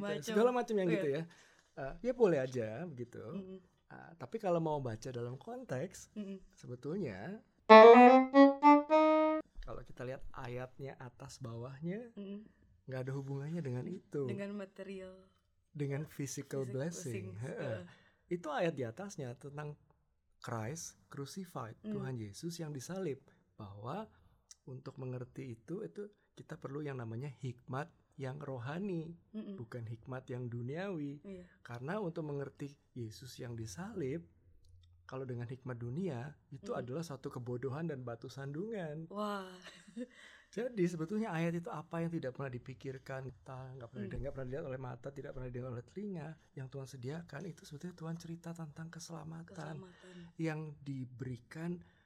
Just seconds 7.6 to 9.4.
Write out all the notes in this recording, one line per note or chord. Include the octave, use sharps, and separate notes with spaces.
A3
A#3
B3
C4
C#4
D4
D#4